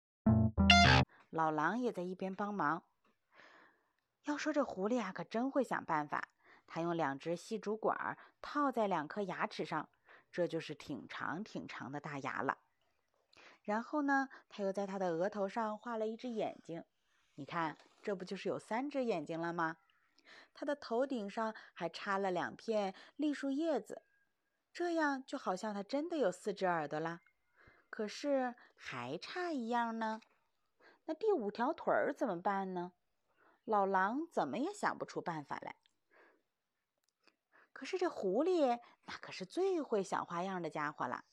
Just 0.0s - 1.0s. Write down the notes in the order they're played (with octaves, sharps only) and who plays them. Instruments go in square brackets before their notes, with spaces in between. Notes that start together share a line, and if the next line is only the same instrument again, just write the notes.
[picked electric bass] F#2 A#2 A3
E2 G3
[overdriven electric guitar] F5
C2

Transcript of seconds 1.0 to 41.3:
老狼也在一边帮忙。要说这狐狸啊，可真会想办法。他用两只细竹管套在两颗牙齿上，这就是挺长挺长的大牙了。然后呢，他又在他的额头上画了一只眼睛。你看，这不就是有三只眼睛了吗？它的头顶上还插了两片栗树叶子，这样就好像它真的有四只耳朵啦。可是还差一样呢，那第五条腿儿怎么办呢？老狼怎么也想不出办法来。可是这狐狸那可是最会想花样的家伙了，